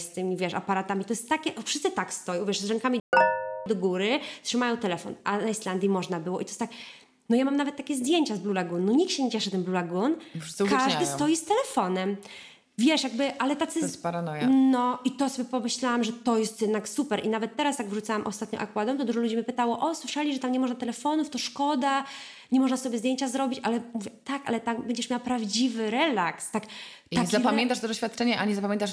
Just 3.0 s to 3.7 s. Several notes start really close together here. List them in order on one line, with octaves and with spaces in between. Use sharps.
C5 A#5 D#5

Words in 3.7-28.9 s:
do góry, trzymają telefon. A na Islandii można było i to jest tak... No ja mam nawet takie zdjęcia z Blue Lagoon. No nikt się nie cieszy tym Blue Lagoon. Każdy stoi z telefonem. Wiesz, jakby, ale tacy... To jest paranoja. No i to sobie pomyślałam, że to jest jednak super. I nawet teraz, jak wrzucałam ostatnio akładem, to dużo ludzi mnie pytało, o, słyszeli, że tam nie można telefonów, to szkoda, nie można sobie zdjęcia zrobić, ale mówię, tak, ale tak będziesz miała prawdziwy relaks. Tak, I zapamiętasz to doświadczenie, a nie zapamiętasz